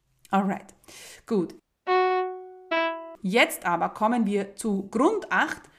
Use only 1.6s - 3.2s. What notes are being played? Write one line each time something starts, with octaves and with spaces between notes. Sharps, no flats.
F#4
E4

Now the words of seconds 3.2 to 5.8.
Jetzt aber kommen wir zu Grund 8,